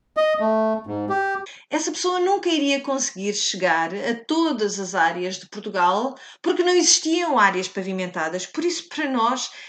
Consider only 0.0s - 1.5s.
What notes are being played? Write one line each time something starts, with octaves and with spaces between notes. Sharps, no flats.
D#5
A3
G#2
G4